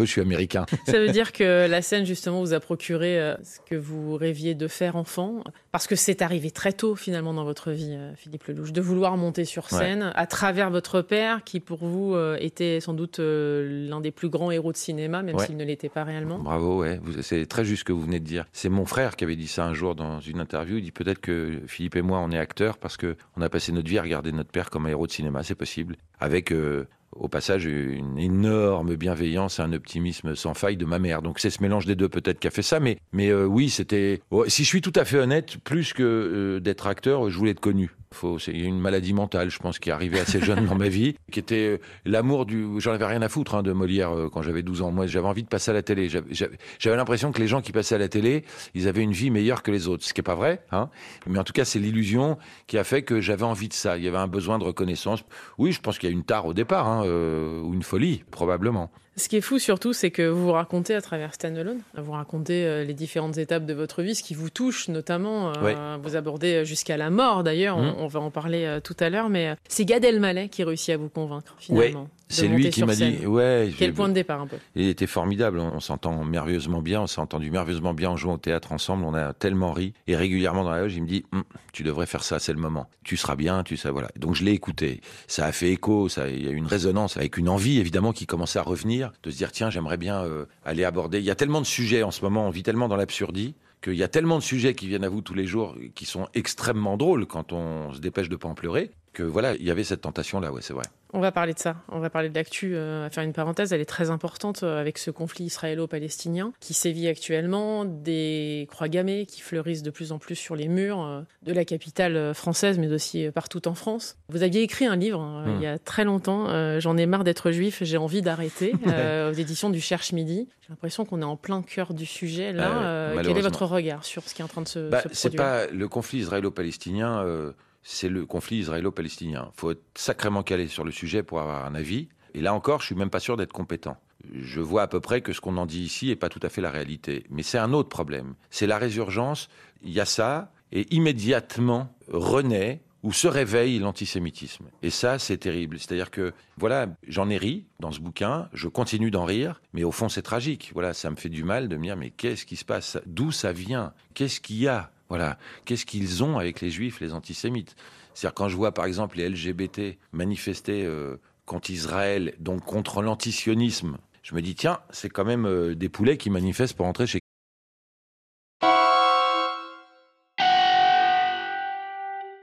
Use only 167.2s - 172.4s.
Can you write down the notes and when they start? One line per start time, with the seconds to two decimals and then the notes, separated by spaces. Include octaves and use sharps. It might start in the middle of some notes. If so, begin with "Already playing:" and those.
168.63 E4 C5 F#5 C#6 E6 F6
170.40 G4 F#5